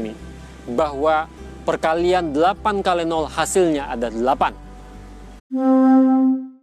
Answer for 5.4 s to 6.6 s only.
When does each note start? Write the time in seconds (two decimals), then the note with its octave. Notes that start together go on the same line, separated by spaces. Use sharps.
5.52 C4